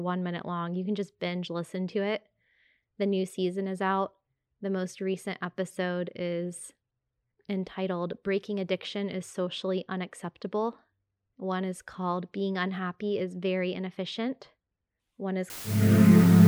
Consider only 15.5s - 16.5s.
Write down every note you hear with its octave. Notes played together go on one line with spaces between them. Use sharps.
G#2 C3 F3 G#3 A3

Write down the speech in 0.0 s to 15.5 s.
one minute long. You can just binge listen to it. The new season is out. The most recent episode is entitled Breaking Addiction is Socially Unacceptable. One is called Being Unhappy is Very Inefficient. One is